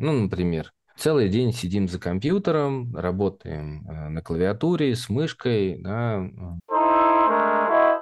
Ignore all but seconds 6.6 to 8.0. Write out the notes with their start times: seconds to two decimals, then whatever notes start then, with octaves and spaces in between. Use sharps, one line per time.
6.72 D#4 E4 A4 C5
7.28 G#3 A3 D4 A#4
7.67 E4 F#4 A4 C5 D#5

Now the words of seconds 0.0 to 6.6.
Ну, например, Целый день сидим за компьютером, работаем э, на клавиатуре с мышкой, да,